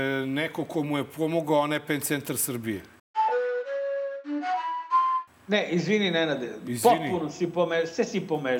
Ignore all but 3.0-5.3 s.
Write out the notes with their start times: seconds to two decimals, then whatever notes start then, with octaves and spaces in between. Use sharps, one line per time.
3.16 A5
3.31 B4
3.65 C#5
4.25 D4
4.41 F#5
4.56 B5
4.92 C6